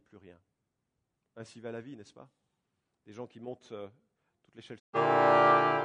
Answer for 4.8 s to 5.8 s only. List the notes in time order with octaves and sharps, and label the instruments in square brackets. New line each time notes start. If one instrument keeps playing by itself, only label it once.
[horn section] A#2 D3 A#3 E4 G4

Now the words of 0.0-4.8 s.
n'est plus rien. Ainsi va la vie, n'est-ce pas? Des gens qui montent euh, toute l'échelle